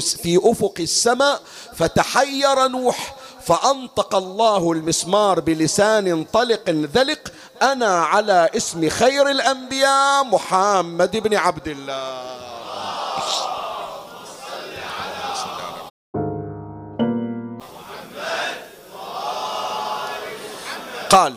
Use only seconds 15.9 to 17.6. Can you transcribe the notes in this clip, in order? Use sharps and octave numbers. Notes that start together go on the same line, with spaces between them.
D2 G#2 D#3 A4 F5
A#2 G3 A#3 B3 B4 F#7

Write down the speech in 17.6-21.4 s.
قال